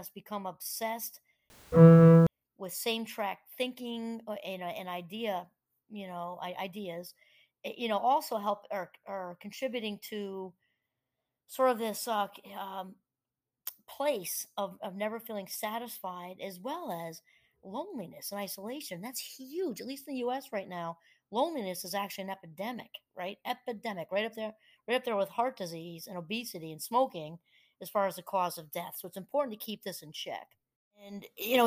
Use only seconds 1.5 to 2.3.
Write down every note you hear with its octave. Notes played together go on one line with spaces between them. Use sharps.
E3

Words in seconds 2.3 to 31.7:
with same track thinking uh, and an idea, you know, ideas. Eh, you know, also help or, or contributing to sort of this uh, um, place of, of never feeling satisfied as well as loneliness and isolation. That's huge, at least in the US right now. Loneliness is actually an epidemic, right? Epidemic, right up there, right up there with heart disease and obesity and smoking as far as the cause of death. So it's important to keep this in check. And you know,